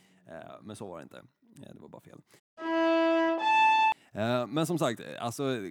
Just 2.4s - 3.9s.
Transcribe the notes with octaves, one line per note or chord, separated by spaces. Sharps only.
E4
A5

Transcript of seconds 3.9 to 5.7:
Eh, Men som sagt, alltså